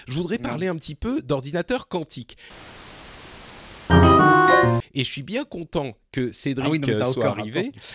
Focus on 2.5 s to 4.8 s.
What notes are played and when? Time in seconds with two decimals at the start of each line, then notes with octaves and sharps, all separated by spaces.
3.90 A1 F2 C#3 A#5 D6 G6
4.03 C4 E4 G4 D#5
4.19 D3 D#3 F#4
4.31 F4
4.48 F4 C5 D5 A#6
4.63 A#2